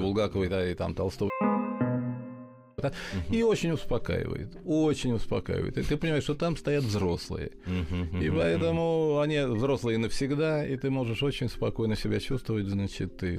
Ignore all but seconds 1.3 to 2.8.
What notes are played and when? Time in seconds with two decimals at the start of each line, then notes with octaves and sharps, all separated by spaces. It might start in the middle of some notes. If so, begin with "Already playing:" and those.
Already playing: C5
1.41 G#3 B3
1.81 B2